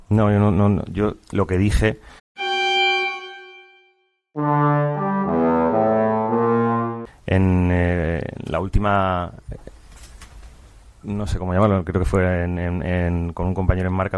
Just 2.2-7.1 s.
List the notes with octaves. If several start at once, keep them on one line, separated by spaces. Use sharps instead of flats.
F#4 G5
D3
G3
E2
A2
A#2